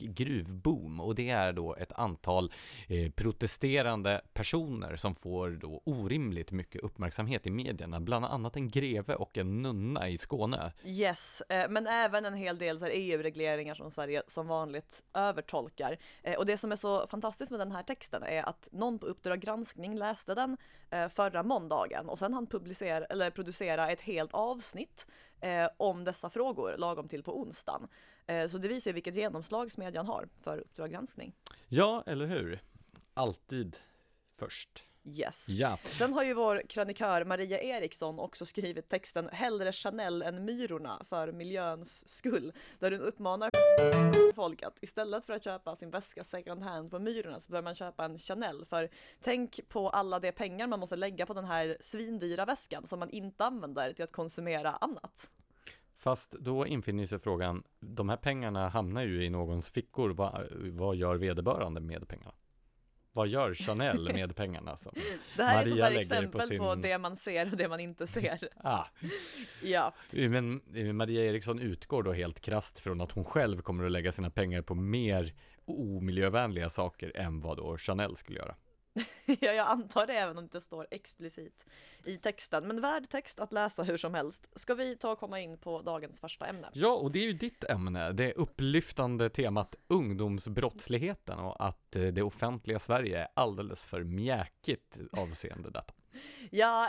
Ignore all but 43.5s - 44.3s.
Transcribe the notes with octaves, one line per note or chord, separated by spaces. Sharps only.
D5
D3
E3
G#4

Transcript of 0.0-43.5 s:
gruvboom och det är då ett antal eh, protesterande personer som får då orimligt mycket uppmärksamhet i medierna, bland annat en greve och en nunna i Skåne. Yes, eh, men även en hel del EU-regleringar som Sverige som vanligt övertolkar. Eh, Och det som är så fantastiskt med den här texten är att någon på Uppdrag granskning läste den eh, förra måndagen och sen han publicera, eller producera ett helt avsnitt eh, om dessa frågor lagom till på onsdagen. Eh, Så det visar ju vilket genomslag smedjan har för Uppdrag granskning. Ja, eller hur? Alltid först. Yes. Ja, Sen har ju vår krönikör Maria Eriksson också skrivit texten Hellre Chanel än myrorna för miljöns skull. Där hon uppmanar